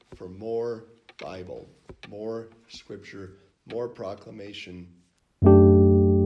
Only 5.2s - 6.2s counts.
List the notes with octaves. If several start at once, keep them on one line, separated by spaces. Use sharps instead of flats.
F#2 F#3 A3 D4 G4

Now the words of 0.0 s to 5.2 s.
for more Bible, more Scripture, more proclamation